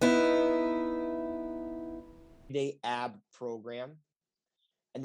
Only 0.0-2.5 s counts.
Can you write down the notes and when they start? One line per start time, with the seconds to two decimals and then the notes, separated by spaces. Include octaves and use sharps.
0.01 B3 D#4 E4